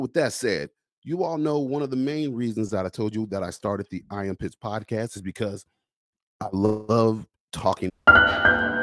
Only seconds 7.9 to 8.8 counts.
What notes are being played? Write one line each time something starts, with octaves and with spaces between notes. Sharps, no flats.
F6
F#6
G6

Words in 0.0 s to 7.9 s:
with that said, you all know one of the main reasons that I told you that I started the I Am Pitts podcast is because I love talking